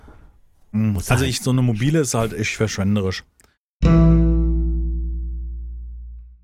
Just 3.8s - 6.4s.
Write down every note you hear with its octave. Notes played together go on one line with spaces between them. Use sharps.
A#1 E3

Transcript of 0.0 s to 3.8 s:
Mhm. Muss Also ich, so eine mobile ist halt echt verschwenderisch.